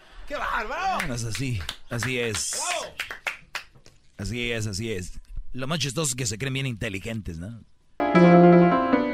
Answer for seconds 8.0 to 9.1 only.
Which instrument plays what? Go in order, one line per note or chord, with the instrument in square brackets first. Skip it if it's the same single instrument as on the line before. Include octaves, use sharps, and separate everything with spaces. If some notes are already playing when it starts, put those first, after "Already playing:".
Already playing: [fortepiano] D4 E4 F4 G#4
[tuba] F3 [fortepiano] E4
[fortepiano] F4
E4
F4
E4
F4
C4 E4
B3 D4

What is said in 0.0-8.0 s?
¡Qué bárbaro! Bueno, es así, así es. Así es, así es. Lo más chistoso es que se creen bien inteligentes, ¿no?